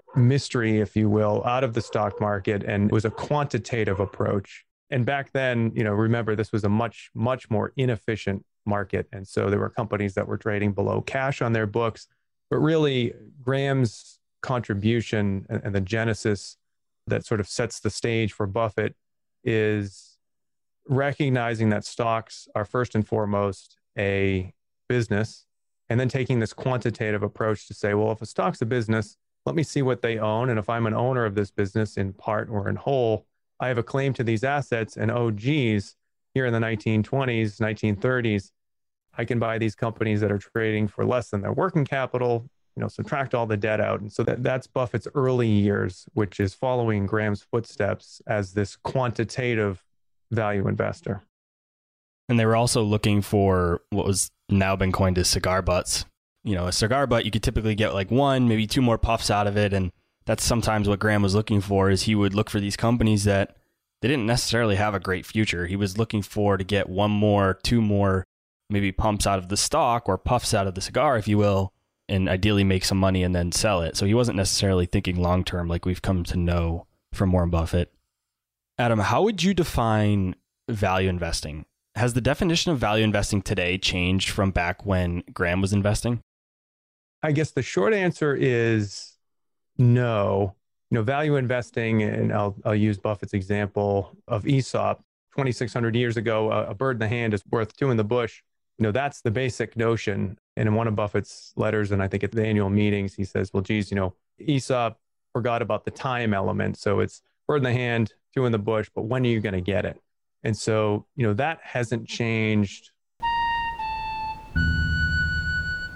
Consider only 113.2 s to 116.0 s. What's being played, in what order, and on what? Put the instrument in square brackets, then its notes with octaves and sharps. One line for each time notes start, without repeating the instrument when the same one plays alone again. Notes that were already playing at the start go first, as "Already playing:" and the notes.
[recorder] A#5
A5
[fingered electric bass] D1 E2 [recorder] F#6